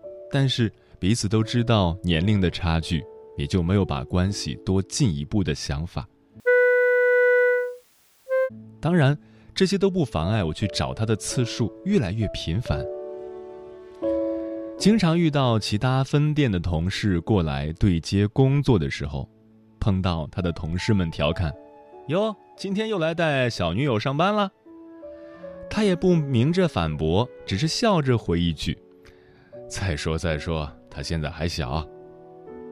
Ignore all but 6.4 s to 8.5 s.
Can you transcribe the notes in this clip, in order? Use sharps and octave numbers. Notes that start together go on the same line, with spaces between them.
B4
C5